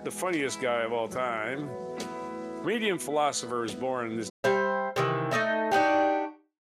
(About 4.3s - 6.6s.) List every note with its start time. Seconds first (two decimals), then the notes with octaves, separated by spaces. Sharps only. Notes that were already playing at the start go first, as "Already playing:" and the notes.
4.44 G3 C5 E5
4.96 C3 D#3 E3
5.31 A3 D#4 D#5 E5
5.71 D4 D#4 F#4 G4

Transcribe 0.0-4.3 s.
the funniest guy of all time. Comedian philosopher was born on this